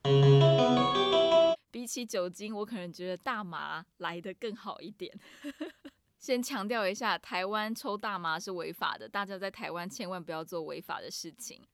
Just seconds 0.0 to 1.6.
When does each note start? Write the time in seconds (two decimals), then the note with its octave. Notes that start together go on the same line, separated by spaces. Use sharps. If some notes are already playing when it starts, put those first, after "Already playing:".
0.05 C#3
0.23 C#3
0.41 E4
0.58 B3
0.77 C#5
0.95 G4
1.13 E4
1.32 E4